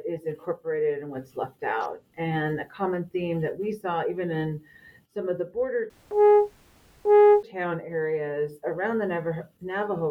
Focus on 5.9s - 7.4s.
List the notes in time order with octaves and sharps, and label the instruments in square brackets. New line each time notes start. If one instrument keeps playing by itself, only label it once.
[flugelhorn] G#4
G#4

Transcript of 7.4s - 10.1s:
town areas around the Navajo